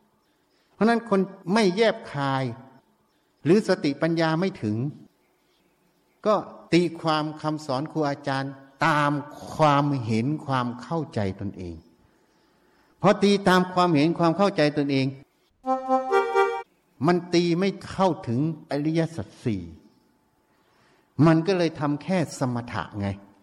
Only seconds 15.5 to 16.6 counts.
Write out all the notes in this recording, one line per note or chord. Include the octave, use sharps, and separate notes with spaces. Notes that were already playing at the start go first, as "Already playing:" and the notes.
C4
C4
G4 A#4
G4 A#4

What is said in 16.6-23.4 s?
มันตีไม่เข้าถึงอริยสัจสี่มันก็เลยทำแค่สมถะไง